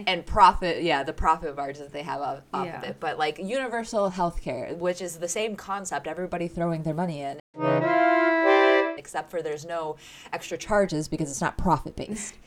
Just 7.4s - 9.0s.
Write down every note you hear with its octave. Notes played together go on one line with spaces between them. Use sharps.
C#3 E3 D#4
E4 F4
G4 C5 D5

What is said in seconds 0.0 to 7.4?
And profit, yeah, the profit margins that they have off, off of it. But like universal health care, which is the same concept, everybody throwing their money in,